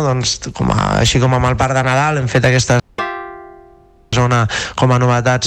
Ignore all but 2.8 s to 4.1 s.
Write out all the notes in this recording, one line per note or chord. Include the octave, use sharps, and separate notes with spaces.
F4 G4 E5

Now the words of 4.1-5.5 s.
zona com a novetat